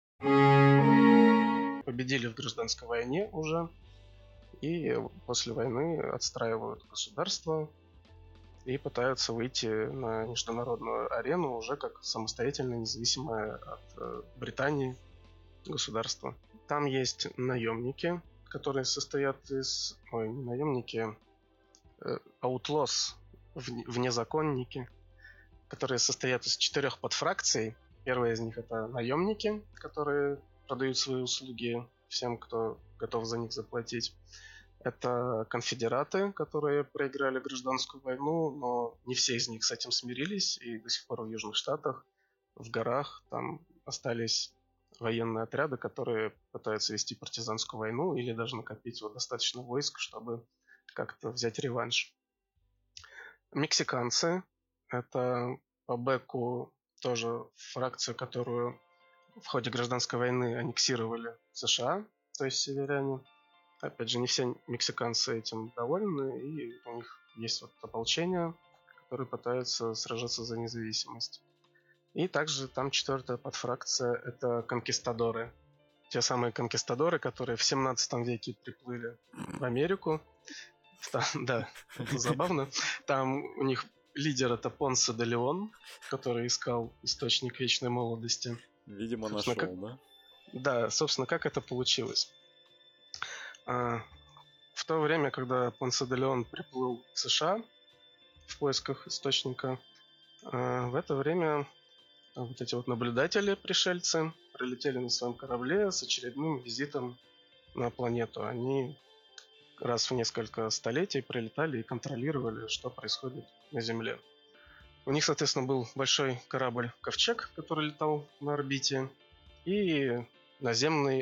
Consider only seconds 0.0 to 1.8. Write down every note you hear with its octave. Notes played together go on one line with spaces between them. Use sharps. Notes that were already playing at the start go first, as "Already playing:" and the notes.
C#3 C#4 G#4
A3 C#4 A#4